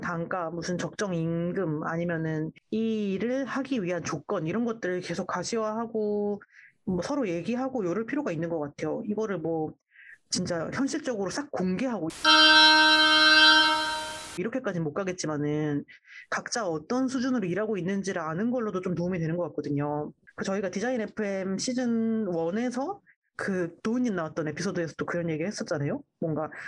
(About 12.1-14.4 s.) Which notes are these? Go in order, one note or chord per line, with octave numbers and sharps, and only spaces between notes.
D#4 E6 F6 G6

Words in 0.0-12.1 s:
단가, 무슨 적정 임금, 아니면은 이 일을 하기 위한 조건, 이런 것들을 계속 가시화하고, 뭐 서로 얘기하고 이럴 필요가 있는 것 같아요. 이거를 뭐, 진짜 현실적으로 싹 공개하고